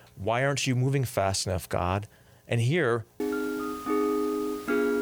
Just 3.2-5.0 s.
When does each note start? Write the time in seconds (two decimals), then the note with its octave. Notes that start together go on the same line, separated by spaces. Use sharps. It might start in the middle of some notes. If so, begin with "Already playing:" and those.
Already playing: C4 D#4 G#4
3.32 F6
3.60 D#6
3.86 C4 D#4 G#4 D#6
4.68 B3 D4 F4 G#4 F6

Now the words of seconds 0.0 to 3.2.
why aren't you moving fast enough, God? And here